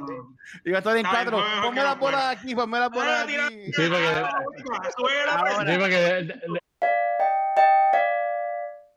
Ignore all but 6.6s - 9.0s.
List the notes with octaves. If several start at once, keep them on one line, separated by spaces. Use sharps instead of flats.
D5 F5
D#5 G5
D#5 G5
D5 F5